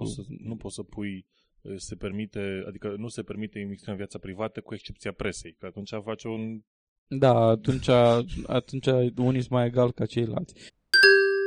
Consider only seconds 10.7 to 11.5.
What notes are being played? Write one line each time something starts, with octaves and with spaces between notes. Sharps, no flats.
G6
G4 G#6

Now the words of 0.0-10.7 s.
poți, să, nu poți să pui eh, se permite, adică nu se permite imixtiunea în viața privată cu excepția presei, că atunci face un Da, atunci, atunci unii sunt mai egal ca ceilalți.